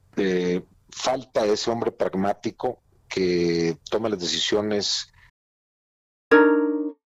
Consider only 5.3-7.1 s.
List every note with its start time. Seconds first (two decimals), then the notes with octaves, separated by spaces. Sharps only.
6.31 D4 D#4 A#4 C#5